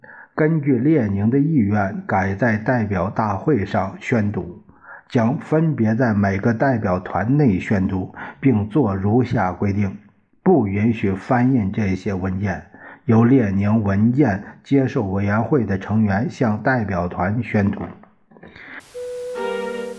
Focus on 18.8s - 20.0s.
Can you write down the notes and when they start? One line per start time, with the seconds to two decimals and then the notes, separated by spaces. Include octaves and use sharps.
18.94 B4
19.35 G3 A#3 A#4